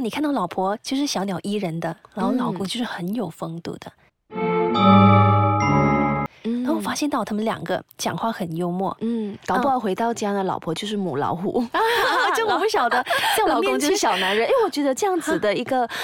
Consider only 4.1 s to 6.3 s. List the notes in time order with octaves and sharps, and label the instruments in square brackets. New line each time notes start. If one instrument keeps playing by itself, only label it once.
[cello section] F3 A#3 A4
[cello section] G#2 G3 D5 [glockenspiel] G#5 D#6 E6
[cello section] D2 G#3 C#4 [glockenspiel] B5 C7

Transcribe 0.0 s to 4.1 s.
你看到老婆就是小鸟依人的，然后老公就是很有风度的。